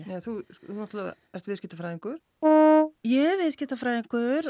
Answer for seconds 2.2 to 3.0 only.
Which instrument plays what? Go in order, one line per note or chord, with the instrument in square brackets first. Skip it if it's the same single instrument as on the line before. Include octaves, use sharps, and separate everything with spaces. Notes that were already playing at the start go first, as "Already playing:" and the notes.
[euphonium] D#4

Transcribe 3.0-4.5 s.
Ég er viðskiptafræðingur.